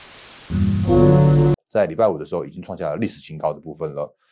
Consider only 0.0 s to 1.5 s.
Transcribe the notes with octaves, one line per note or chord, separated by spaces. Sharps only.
E2 G2 A#2
A1 D3 F#3 B3 F4